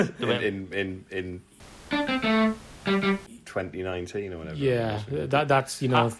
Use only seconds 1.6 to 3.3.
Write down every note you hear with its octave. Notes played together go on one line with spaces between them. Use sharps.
D4
C4
A3
G3
G3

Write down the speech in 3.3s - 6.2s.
2019 or whatever. Yeah, that that's you know Ah.